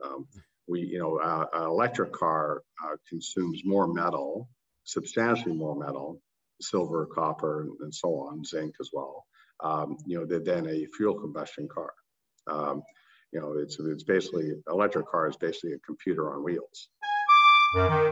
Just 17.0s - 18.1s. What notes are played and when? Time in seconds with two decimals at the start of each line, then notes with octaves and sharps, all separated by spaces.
17.03 G#5
17.29 D6
17.74 F#2
17.88 D#3